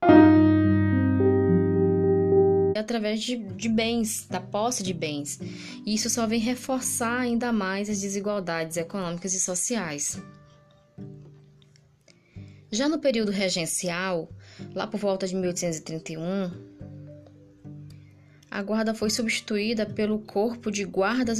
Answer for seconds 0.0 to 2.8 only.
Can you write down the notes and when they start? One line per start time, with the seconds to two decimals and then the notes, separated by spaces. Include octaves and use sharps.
0.02 F4
0.09 G2 D#4
0.37 G2
0.65 G2
0.93 C4
1.20 G4
1.48 F3
1.76 G4
2.04 G4
2.32 G4